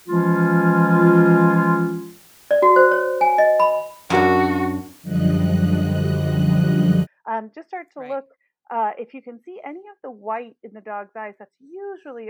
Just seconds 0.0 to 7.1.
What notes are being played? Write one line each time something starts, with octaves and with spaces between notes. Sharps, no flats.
E3 F3 G#3 C#4 F4
D5
F#4
C5
C#5
G#5
D#5
B5
F#2 D4 F#4
F#2 D3 F3 G3 D#5 F#6